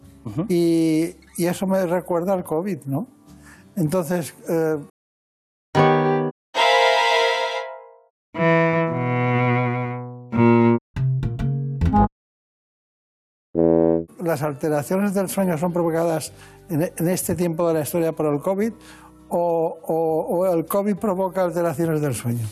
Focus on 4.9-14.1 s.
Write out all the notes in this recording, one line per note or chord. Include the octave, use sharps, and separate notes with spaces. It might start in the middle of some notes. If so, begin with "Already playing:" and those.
D#3 B3 G4 C#5
A#4 C5 E5 F5 G#5 B5
E3
B2
A#2
C3
A#2 A#3
C#3 A#3
E2 C4
D1 G#1 G#3
E2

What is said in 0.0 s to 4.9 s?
y, y eso me recuerda al COVID, ¿no? Entonces, eh,